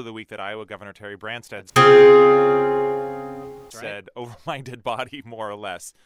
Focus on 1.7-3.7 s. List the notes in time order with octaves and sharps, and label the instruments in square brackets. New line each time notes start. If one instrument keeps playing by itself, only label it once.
[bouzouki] C#3 C4 F4 G#4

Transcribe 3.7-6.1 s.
said, "Over my dead body," more or less.